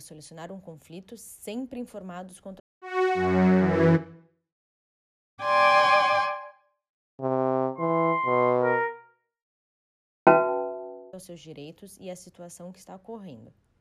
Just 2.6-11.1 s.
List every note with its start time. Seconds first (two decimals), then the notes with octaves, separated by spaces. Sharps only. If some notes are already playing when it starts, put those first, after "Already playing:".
2.82 F#4
3.14 F#2
3.59 E3
5.43 D5 G5 G#5 C6 D6
7.21 C3
7.79 E3 C6
8.25 B2
8.63 A#4
10.27 C#4 F#4 B4 E5 G5 A5